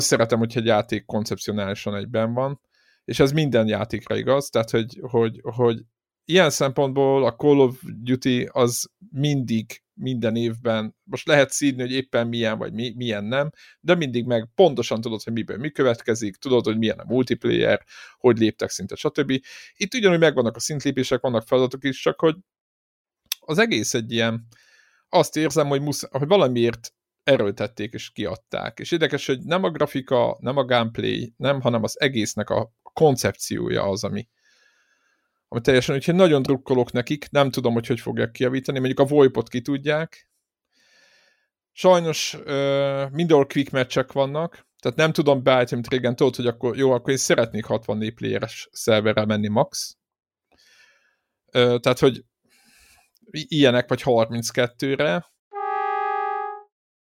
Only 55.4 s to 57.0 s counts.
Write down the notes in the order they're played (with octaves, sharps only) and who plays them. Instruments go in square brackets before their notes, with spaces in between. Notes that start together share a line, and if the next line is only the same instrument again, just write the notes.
[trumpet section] G4 G#4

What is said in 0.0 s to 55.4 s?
szeretem, hogy egy játék koncepcionálisan egyben van, és ez minden játékra igaz, tehát hogy, hogy, hogy ilyen szempontból a Call of Duty az mindig minden évben, most lehet szídni, hogy éppen milyen vagy mi, milyen nem, de mindig meg pontosan tudod, hogy miből mi következik, tudod, hogy milyen a multiplayer, hogy léptek szinte, stb. Itt ugyanúgy megvannak a szintlépések, vannak feladatok is, csak hogy az egész egy ilyen, azt érzem, hogy, musz, hogy valamiért erőltették és kiadták. És érdekes, hogy nem a grafika, nem a gameplay, nem, hanem az egésznek a koncepciója az, ami, ami teljesen, úgyhogy nagyon drukkolok nekik, nem tudom, hogy hogy fogják kiavítani, mondjuk a VoIP-ot ki tudják. Sajnos uh, mindenhol quick matchek vannak, Tehát nem tudom beállítani, mint régen tudod, hogy akkor jó, akkor én szeretnék 64 playeres szerverrel menni max. Ö, tehát, hogy ilyenek vagy 32-re,